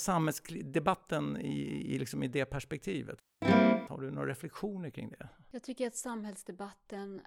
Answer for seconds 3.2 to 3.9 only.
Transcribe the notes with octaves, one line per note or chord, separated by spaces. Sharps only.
G3 A#3 C4 E4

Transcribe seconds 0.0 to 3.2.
samhällsdebatten i, i, liksom i det perspektivet?